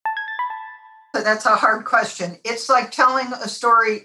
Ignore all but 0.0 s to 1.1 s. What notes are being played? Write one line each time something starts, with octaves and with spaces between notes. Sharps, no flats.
A5
G#6
A6
B5
A5